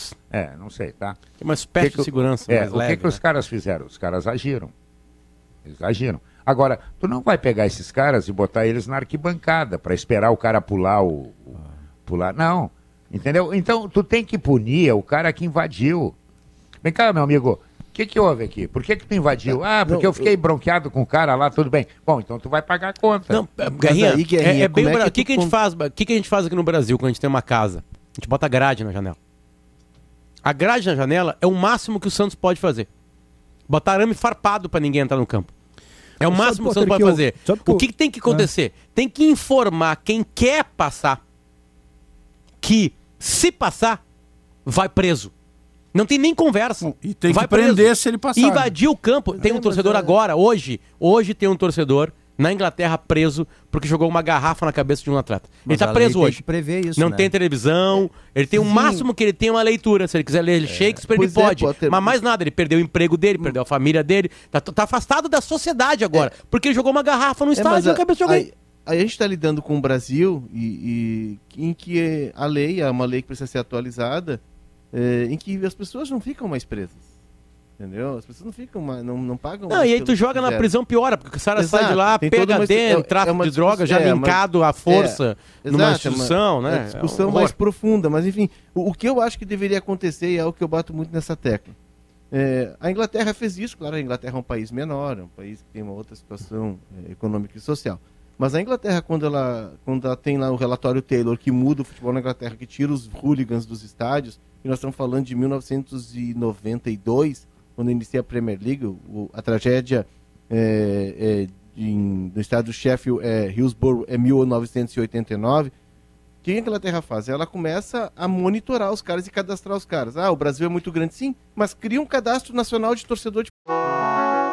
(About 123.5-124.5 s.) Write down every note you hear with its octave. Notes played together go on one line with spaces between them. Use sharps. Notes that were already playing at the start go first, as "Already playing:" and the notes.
E3 F#4
C#3
A3
C#4
E3